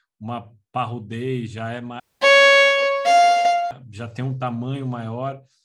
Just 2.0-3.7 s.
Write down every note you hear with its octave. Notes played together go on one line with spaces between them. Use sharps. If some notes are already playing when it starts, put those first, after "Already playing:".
C#5
F5